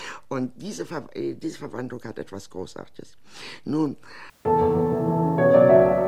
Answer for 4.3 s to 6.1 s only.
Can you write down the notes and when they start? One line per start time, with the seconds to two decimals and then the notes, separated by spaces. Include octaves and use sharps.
4.45 E2 A4
4.61 E2
4.76 E2
4.92 E3
5.08 E3
5.23 C#3
5.38 B2 C#5
5.53 F#3 D5
5.69 B1 E5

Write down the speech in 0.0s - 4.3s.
Und diese, Ver äh, diese Verwandlung hat etwas Großartiges. Nun,